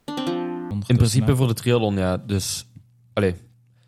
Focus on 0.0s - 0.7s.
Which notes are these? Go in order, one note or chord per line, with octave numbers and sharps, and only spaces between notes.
D4
C4
F3